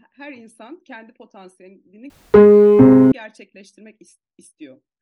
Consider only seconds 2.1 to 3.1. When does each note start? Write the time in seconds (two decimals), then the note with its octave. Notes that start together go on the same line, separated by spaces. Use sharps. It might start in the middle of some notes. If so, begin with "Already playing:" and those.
2.34 G#3
2.79 C3